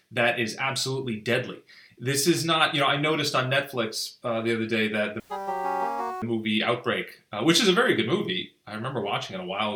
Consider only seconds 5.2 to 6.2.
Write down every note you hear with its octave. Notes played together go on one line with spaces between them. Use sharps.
G3 G#4
F#3 G4
C#4
A#3
F#4